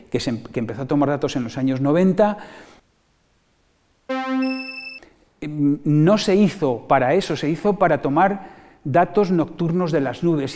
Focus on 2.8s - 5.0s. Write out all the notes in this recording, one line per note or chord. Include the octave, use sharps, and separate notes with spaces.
C4
E7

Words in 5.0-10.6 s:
em, no se hizo para eso, se hizo para tomar datos nocturnos de las nubes.